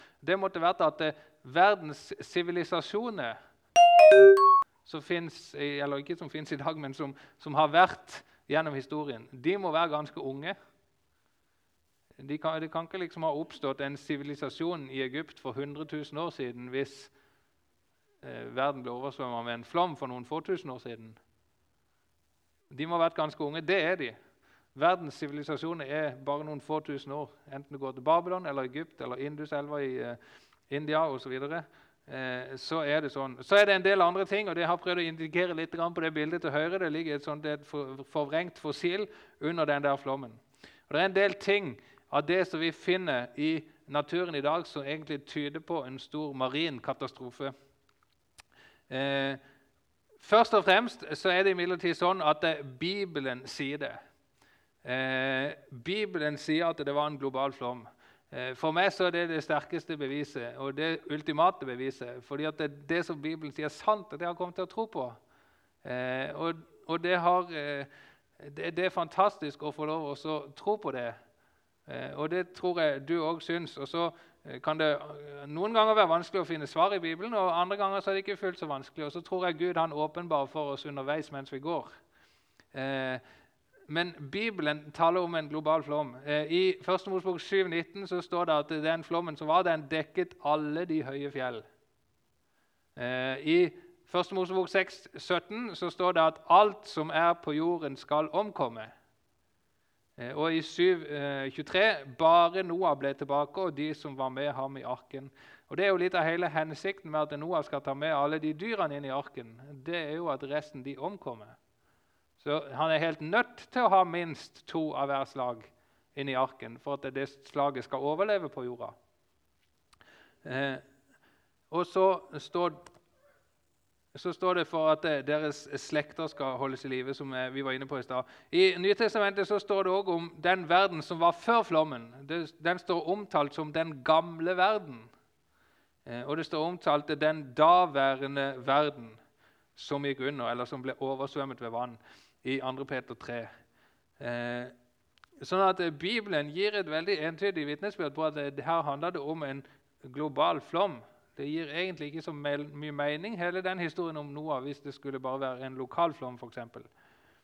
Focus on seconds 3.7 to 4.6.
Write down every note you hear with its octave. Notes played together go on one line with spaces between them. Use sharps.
F5
D#5
G4
C#6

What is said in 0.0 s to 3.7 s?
det måtte vært at eh, verdens sivilisasjoner